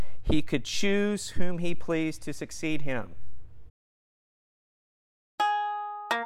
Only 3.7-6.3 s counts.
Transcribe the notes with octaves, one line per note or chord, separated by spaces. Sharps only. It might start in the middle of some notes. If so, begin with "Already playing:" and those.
G#4
A#3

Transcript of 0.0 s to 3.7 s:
He could choose whom he pleased to succeed him.